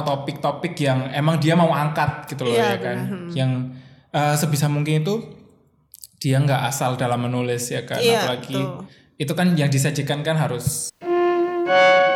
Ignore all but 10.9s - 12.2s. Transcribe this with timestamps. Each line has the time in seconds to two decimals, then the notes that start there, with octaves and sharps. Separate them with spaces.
11.05 F4
11.68 C#5 F#5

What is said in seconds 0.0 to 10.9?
topik-topik yang emang dia mau angkat gitu loh Iya, ya kan yang uh, sebisa mungkin itu dia nggak asal dalam menulis ya kan Iya, apalagi betul. itu kan yang disajikan kan harus